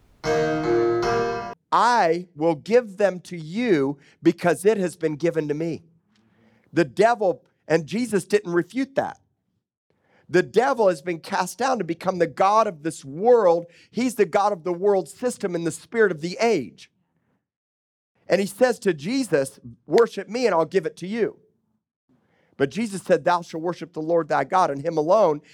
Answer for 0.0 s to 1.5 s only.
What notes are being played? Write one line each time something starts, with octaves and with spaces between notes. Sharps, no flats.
D#3 A#3 D#4
A#2
G3 A#3